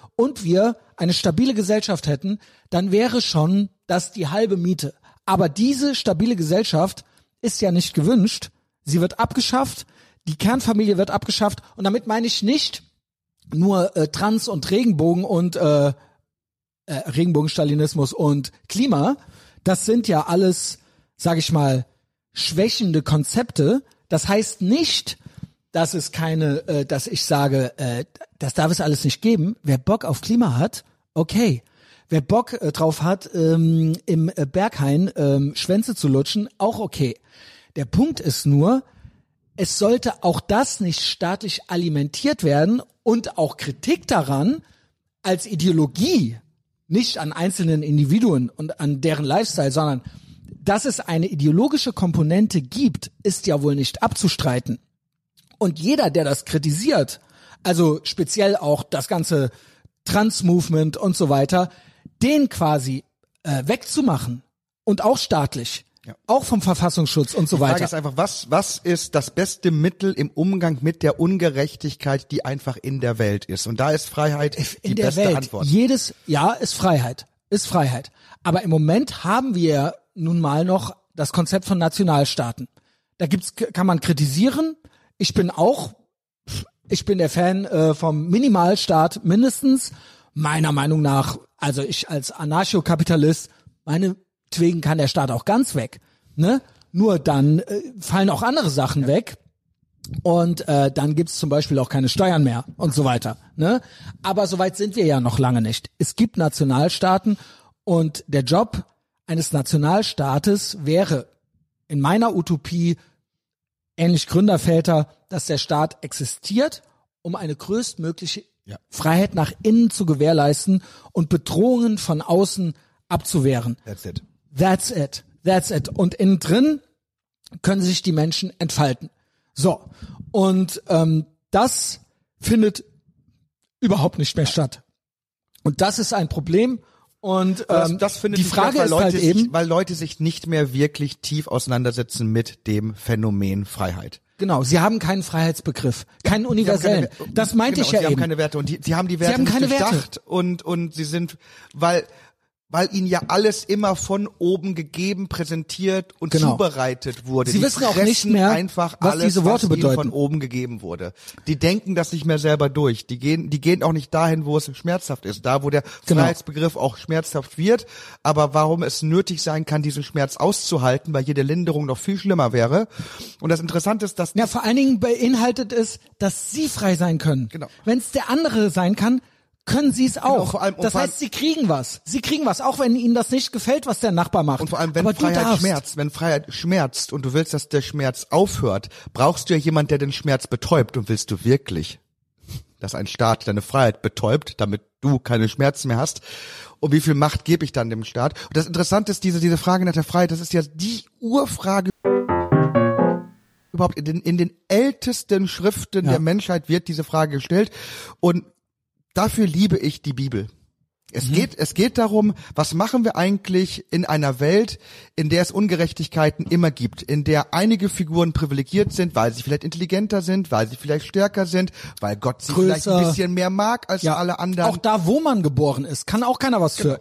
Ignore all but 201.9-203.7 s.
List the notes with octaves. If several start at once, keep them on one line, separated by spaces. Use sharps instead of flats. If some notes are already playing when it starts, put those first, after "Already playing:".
G3 B3
F2
C3 D#3
A#2 C#5
F3 G#3 B3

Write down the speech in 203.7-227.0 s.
überhaupt. In den, in den ältesten Schriften Ja. der Menschheit wird diese Frage gestellt. Und dafür liebe ich die Bibel. Es geht, es geht darum, was machen wir eigentlich in einer Welt, in der es Ungerechtigkeiten immer gibt, in der einige Figuren privilegiert sind, weil sie vielleicht intelligenter sind, weil sie vielleicht stärker sind, weil Gott sie vielleicht ein Größer. bisschen mehr mag als ja, alle anderen. Auch da, wo man geboren ist, kann auch keiner was für.